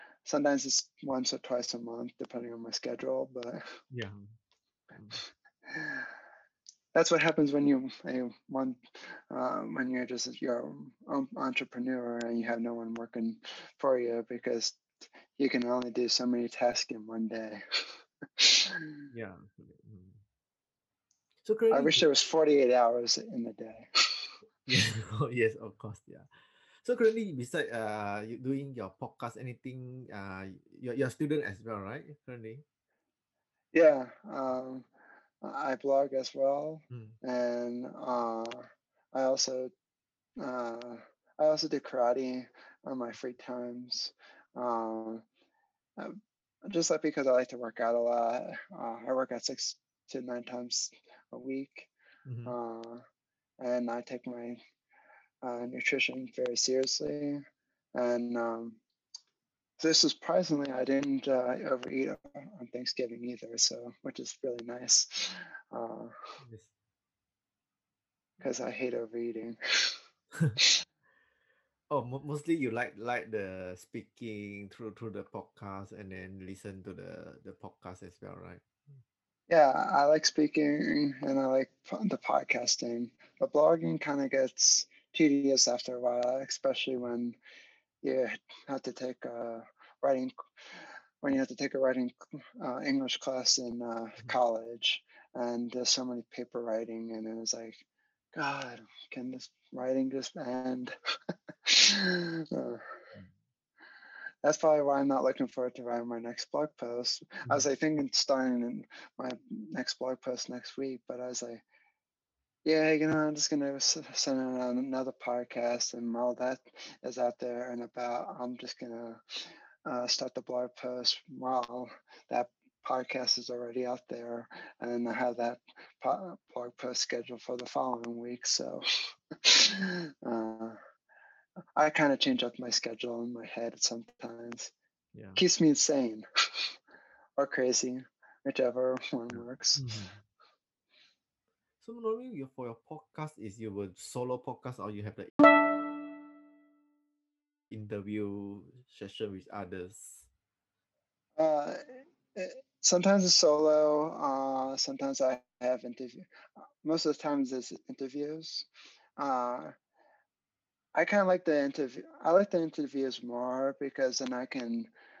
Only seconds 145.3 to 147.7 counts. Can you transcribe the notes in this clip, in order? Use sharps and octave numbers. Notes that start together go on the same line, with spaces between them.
D4 E5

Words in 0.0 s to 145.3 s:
Sometimes it's once or twice a month, depending on my schedule. But Yeah. that's what happens when you a one uh, when you're just your own entrepreneur and you have no one working for you because you can only do so many tasks in one day. Yeah. Mm. So I wish there was 48 hours in the day. yeah, oh, yes, of course, yeah. So currently, beside uh, you doing your podcast, anything, uh, you're, you're a student as well, right? Currently. Yeah, um, I blog as well, Mm. and uh, I also uh, I also do karate on my free times. Um, uh, just like because I like to work out a lot. Uh, I work out six to nine times a week, Mhm. uh, and I take my uh, nutrition very seriously. And um, this is surprisingly, I didn't uh, overeat on Thanksgiving either, so which is really nice because I hate overeating. Oh, mo- mostly you like like the speaking through through the podcast and then listen to the the podcast as well, right? Yeah, I like speaking and I like the podcasting. But blogging kind of gets tedious after a while, especially when you have to take a writing when you have to take a writing uh, English class in uh, college, and there's so many paper writing, and it was like, God, can this writing just end? Uh, that's probably why I'm not looking forward to writing my next blog post. I was like thinking starting in my next blog post next week, but as I was like, yeah, you know, I'm just gonna send out another podcast, and while that is out there and about, I'm just gonna uh, start the blog post while that podcast is already out there, and I have that po- blog post scheduled for the following week. So uh, I kind of change up my schedule in my head sometimes. Yeah. Keeps me insane or crazy, whichever one works. Mhm. So normally you for your podcast is you would solo podcast or you have the